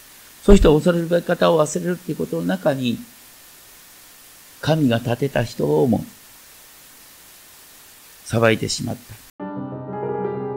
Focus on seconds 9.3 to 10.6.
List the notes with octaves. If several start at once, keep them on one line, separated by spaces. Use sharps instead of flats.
G3 D4
C3
C3 D#4
G3
G#4
C3 A#4
G4
G3 G#4
G4
C3 G#4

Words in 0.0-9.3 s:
そして恐れるべき方を忘れるっていうことの中に、神が立てた人をも裁いてしまった。